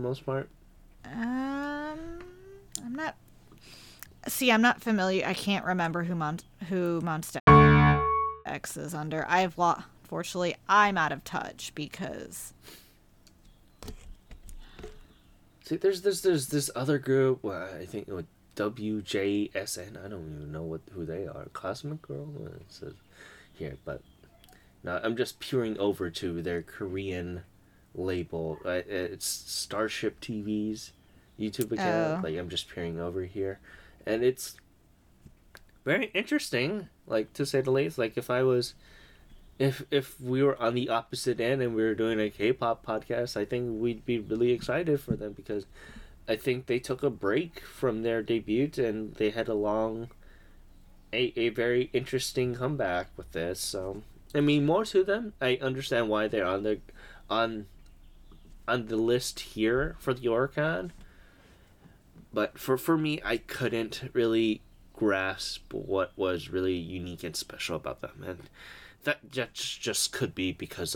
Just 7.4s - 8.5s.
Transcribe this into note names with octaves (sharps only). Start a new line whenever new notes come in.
D2 C#6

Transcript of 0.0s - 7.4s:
most part. Um I'm not See, I'm not familiar. I can't remember who Mon- who Monsta